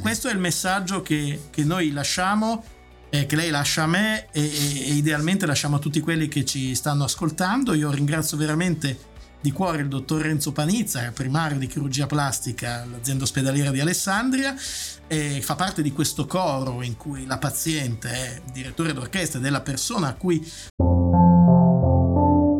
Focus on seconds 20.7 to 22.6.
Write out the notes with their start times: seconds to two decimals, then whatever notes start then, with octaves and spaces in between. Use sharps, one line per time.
20.79 F2
21.13 F3
21.48 C3
21.82 F2
22.16 D4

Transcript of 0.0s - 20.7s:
Questo è il messaggio che, che noi lasciamo, eh, che lei lascia a me e, e, e idealmente lasciamo a tutti quelli che ci stanno ascoltando. Io ringrazio veramente di cuore il dottor Renzo Panizza, primario di chirurgia plastica all'azienda ospedaliera di Alessandria, e fa parte di questo coro in cui la paziente è direttore d'orchestra ed è la persona a cui